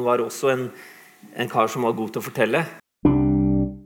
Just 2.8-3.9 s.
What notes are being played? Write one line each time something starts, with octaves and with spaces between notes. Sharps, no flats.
C2 G3 D4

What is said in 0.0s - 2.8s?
var også en en kar som var god til å fortelle.